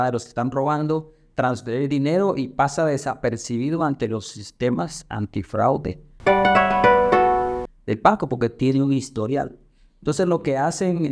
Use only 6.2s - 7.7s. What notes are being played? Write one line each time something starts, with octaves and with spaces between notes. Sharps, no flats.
G3 D5 F#5
F#5
C#5 E5
B3
B4 D5
B3 F#4 A4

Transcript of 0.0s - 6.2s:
De los que están robando, transferir dinero y pasa desapercibido ante los sistemas antifraude